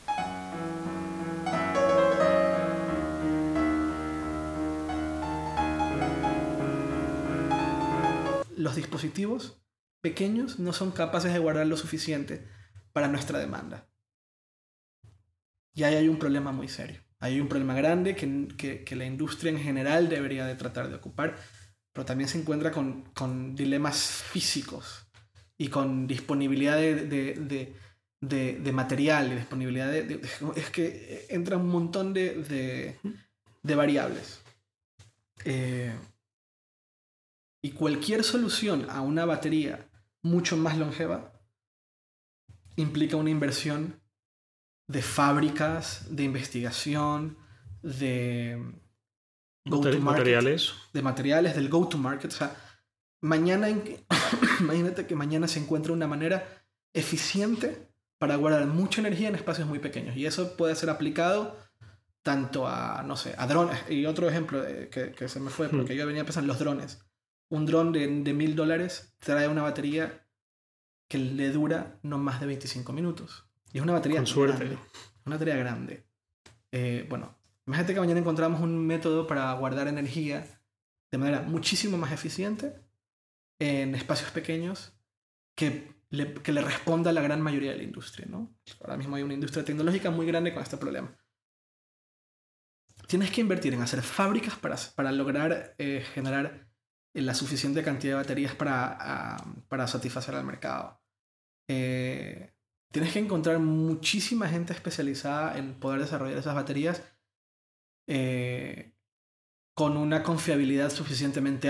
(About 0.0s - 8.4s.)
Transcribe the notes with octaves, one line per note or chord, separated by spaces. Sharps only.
G#5
F#2 F#5
E3
F#2
E3
F#5
F#2 E5
C#5
E3 C#5
C5
C#5
F#2 D#5
E3
D#2
D#3
D#2 E5
D#3
D#2
D#3
D#2 F#5
D#3 A5
A5
D#2 G#5
G#5
C#3 E3
F#5
D#2 G#5
C#3 E3
D#2
C#3 E3
G#5
D#2 A5
A5
C#3 E3
G#5
C#5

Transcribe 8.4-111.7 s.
los dispositivos pequeños no son capaces de guardar lo suficiente para nuestra demanda. Y ahí hay un problema muy serio. hay un problema grande que, que, que la industria en general debería de tratar de ocupar pero también se encuentra con, con dilemas físicos y con disponibilidad de, de, de, de material y disponibilidad de, Es que entra un montón de, variables. Eh, y cualquier solución a una batería mucho más longeva implica una inversión de fábricas, de investigación, de materiales. De materiales, del go-to-market. O sea, mañana, imagínate que mañana se encuentra una manera eficiente para guardar mucha energía en espacios muy pequeños. Y eso puede ser aplicado tanto a, no sé, a drones. Y otro ejemplo que, que se me fue, porque hmm. yo venía a pensar en los drones. Un dron de mil dólares trae una batería que le dura no más de 25 minutos. Y es una batería Con suerte. Una batería grande. Eh, bueno, Imagínate que mañana encontramos un método para guardar energía de manera muchísimo más eficiente en espacios pequeños que que le responda a la gran mayoría de la industria. ¿no? Ahora mismo hay una industria tecnológica muy grande con este problema. Tienes que invertir en hacer fábricas para, para lograr eh, generar la suficiente cantidad de baterías para, ah, para satisfacer al mercado. Eh, tienes que encontrar muchísima gente especializada en poder desarrollar esas baterías eh, con una confiabilidad suficientemente